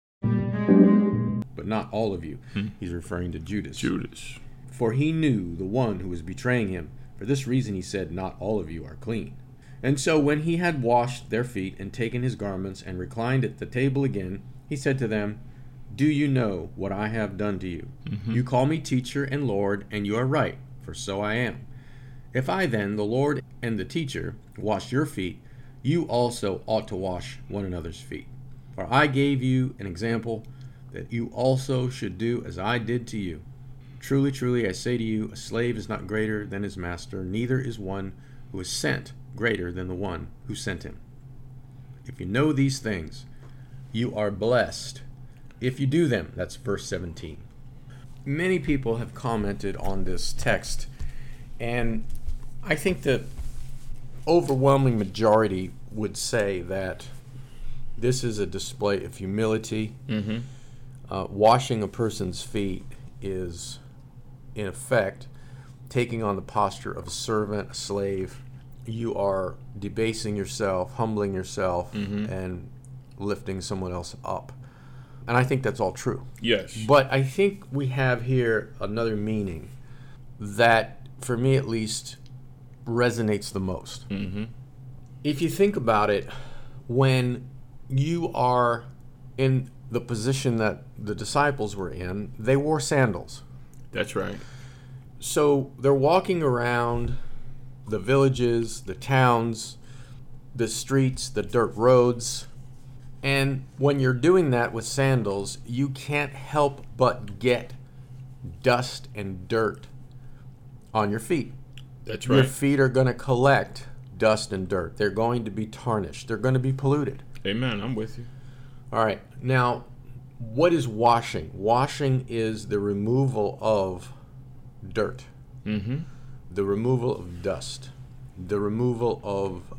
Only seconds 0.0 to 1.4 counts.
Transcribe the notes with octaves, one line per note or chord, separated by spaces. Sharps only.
A#2 G3
G#3
F#3 B3 D4 G4
G#3
A#2